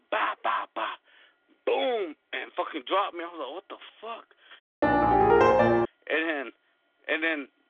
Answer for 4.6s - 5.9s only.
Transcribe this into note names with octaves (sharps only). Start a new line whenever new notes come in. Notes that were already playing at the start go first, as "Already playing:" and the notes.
A#1 D4
A#1
G4
A#1 G#4
A#4
A#1 C5
A#2 D5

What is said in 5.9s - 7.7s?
And then, and then